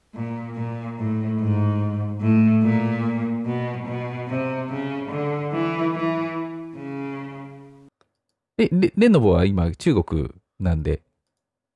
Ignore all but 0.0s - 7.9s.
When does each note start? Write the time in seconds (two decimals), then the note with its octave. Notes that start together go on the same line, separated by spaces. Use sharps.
0.15 A#2
0.56 A#2
0.98 A2
1.39 G#2
2.21 A2
2.63 A#2
3.46 B2
3.87 B2
4.28 C3
4.70 C#3
5.11 D3
5.52 E3
5.94 E3
6.76 C#3